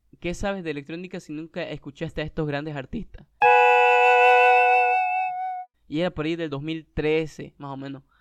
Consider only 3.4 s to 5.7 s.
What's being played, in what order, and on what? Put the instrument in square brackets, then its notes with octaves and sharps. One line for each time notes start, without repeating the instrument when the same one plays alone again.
[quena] B4 [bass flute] F#5 [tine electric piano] G#5 [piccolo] E7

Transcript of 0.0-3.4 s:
¿qué sabes de electrónica si nunca escuchaste a estos grandes artistas?